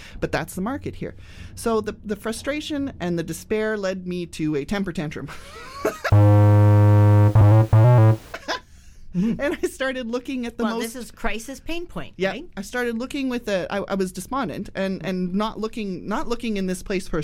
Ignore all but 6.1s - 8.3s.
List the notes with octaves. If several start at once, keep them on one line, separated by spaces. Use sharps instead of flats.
G#2
A2
G#2
A2
A2
B2
A2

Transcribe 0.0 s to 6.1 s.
But that's the market here. So the the frustration and the despair led me to a temper tantrum.